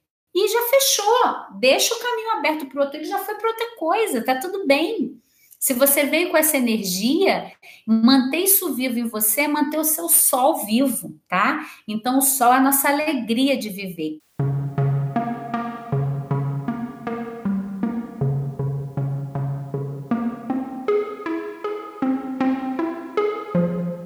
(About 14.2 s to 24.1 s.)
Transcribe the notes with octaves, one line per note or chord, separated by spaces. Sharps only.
C#3
C#3
A#3
A#3
C#3
C#3
A#3
A#3
G3
A#3
C#3
C#3
C#3
C#3
C#3
A#3
C4
G#4
E4
G#4
C4
C4
E4
G#4
F3